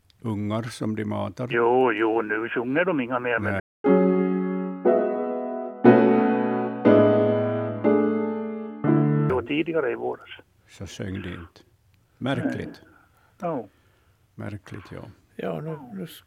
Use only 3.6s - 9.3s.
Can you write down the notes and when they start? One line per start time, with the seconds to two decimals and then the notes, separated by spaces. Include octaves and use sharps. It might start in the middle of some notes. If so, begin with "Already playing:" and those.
3.84 F#3 C#4 G#4
4.85 G#3 B3 F#4 B4 E5
5.84 B2 A3 C#4 F#4 B4
6.85 A2 G#3 B3 D4
7.84 A3 D4 G#4
8.84 D3 A3 E4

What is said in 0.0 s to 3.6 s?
ungar som de matar. Jo, jo, nu sjunger de inga mer, men Nej.